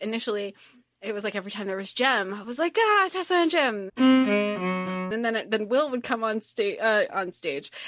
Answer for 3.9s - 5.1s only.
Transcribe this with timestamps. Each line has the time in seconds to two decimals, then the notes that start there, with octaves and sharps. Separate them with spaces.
3.98 C4
4.28 G#3
4.60 F#3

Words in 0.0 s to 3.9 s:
initially it was like every time there was Jem, I was like, ah, Tessa and Jem.